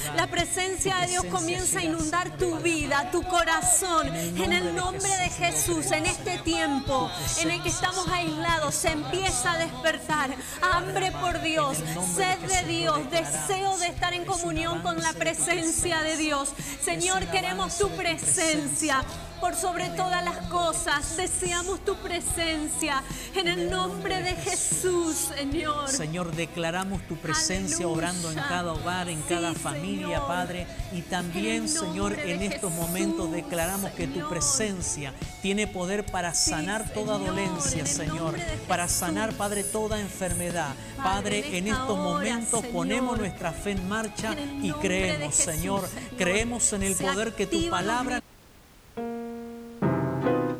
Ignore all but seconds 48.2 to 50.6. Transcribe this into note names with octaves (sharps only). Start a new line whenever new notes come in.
A#3
F#1 F#2 C3 D#3 E3
B2 D#3 B3 C4 F4 B4